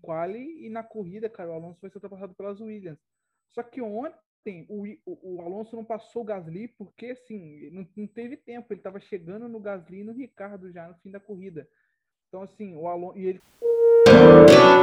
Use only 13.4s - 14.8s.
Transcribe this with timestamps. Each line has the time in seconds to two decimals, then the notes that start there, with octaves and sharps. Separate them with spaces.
13.64 A#4
14.06 E2 G#2 D3 G3 C5
14.48 F#3 C#4 D4 B4